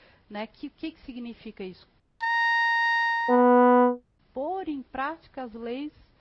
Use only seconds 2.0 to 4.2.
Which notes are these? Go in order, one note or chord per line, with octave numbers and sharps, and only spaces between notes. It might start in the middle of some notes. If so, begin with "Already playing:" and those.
A#5
B3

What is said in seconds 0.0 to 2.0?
Né? Que, que, que significa isso?